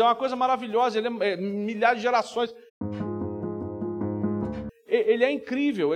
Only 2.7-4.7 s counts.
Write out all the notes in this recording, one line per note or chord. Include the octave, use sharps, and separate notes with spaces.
G#2
G#3
F3
G#2
F3 G#3
G#2
F3 G#3
G#2
F3 G#3
D2